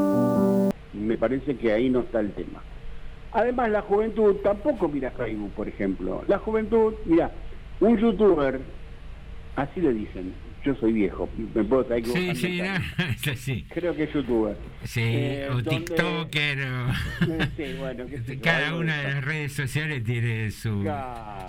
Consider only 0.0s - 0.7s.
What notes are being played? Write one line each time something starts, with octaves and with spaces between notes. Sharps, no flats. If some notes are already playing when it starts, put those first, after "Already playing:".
Already playing: G3 D4 G4
B2
G3